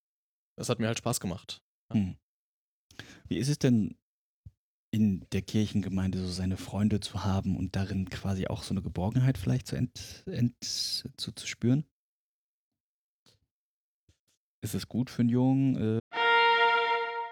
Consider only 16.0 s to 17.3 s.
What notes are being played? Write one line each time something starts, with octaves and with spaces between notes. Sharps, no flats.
A#4 F5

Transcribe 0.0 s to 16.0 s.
das hat mir halt Spaß gemacht. Ja. Hm. Wie ist es denn in der Kirchengemeinde so seine Freunde zu haben und darin quasi auch so eine Geborgenheit vielleicht zu, ent, ent, zu, zu spüren? Ist es gut für einen Jungen,